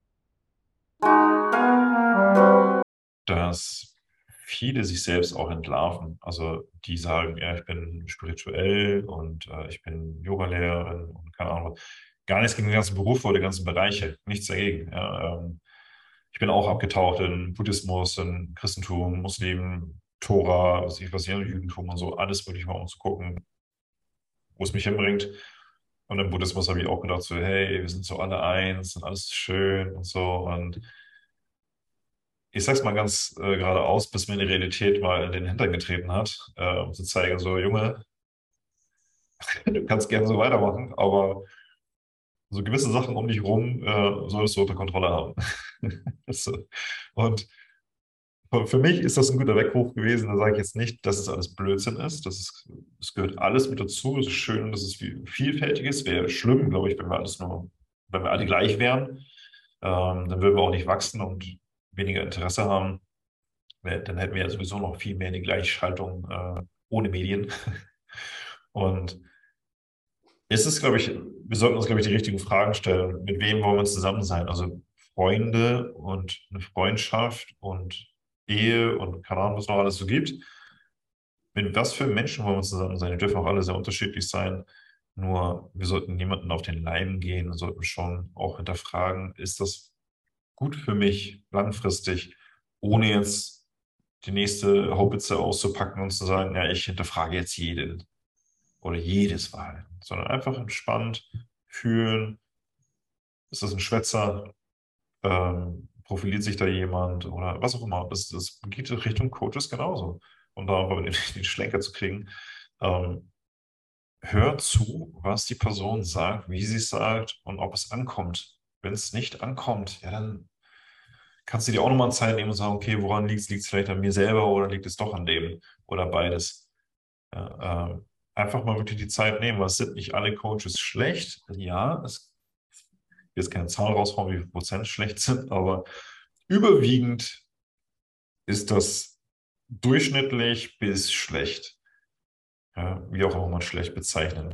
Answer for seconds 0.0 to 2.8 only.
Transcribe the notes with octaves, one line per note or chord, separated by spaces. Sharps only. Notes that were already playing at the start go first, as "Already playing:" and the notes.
G#3 D#4 F#4
B3 A#4 F5 G#5
A#3
G3
C4 F#4 B4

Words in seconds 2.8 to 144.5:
dass viele sich selbst auch entlarven. Also die sagen, ja, ich bin spirituell und äh, ich bin Yogalehrerin und keine Ahnung. Gar nichts gegen den ganzen Beruf oder die ganzen Bereiche, nichts dagegen. Ja, ähm, ich bin auch abgetaucht in Buddhismus, in Christentum, Muslim, Tora, was ich, was ich, Judentum und so, alles wirklich mal um zu gucken, wo es mich hinbringt. Und im Buddhismus habe ich auch gedacht, so, hey, wir sind so alle eins und alles schön und so. Und ich sag's mal ganz äh, geradeaus, bis mir die Realität mal in den Hintern getreten hat, äh, um zu zeigen, so, Junge, du kannst gerne so weitermachen, aber so gewisse Sachen um dich rum äh, solltest du unter Kontrolle haben. und für mich ist das ein guter Weckruf gewesen. Da sage ich jetzt nicht, dass es alles Blödsinn ist. Das ist, es gehört alles mit dazu. Es ist schön, dass es vielfältig ist. Wäre schlimm, glaube ich, wenn wir alles nur, wenn wir alle gleich wären. Ähm, dann würden wir auch nicht wachsen und weniger Interesse haben, dann hätten wir ja sowieso noch viel mehr eine Gleichschaltung äh, ohne Medien. Und es ist, glaube ich, wir sollten uns, glaube ich, die richtigen Fragen stellen. Mit wem wollen wir zusammen sein? Also Freunde und eine Freundschaft und Ehe und keine Ahnung, was noch alles so gibt. Mit was für Menschen wollen wir zusammen sein? Die dürfen auch alle sehr unterschiedlich sein. Nur wir sollten niemanden auf den Leim gehen und sollten schon auch hinterfragen, ist das gut für mich langfristig, ohne jetzt die nächste Haubitze auszupacken und zu sagen, ja, ich hinterfrage jetzt jeden oder jedes Verhalten, sondern einfach entspannt fühlen. Ist das ein Schwätzer? Ähm, profiliert sich da jemand oder was auch immer? Das, das geht Richtung Coaches genauso. Um da aber den, den Schlenker zu kriegen. Ähm, hör zu, was die Person sagt, wie sie es sagt und ob es ankommt. Wenn es nicht ankommt, ja, dann kannst du dir auch nochmal Zeit nehmen und sagen, okay, woran liegt es? Liegt es vielleicht an mir selber oder liegt es doch an dem oder beides? Ja, äh, einfach mal wirklich die Zeit nehmen, weil es sind nicht alle Coaches schlecht. Ja, es jetzt keine Zahl raushauen, wie viel Prozent schlecht sind, aber überwiegend ist das durchschnittlich bis schlecht. Ja, wie auch immer man schlecht bezeichnet.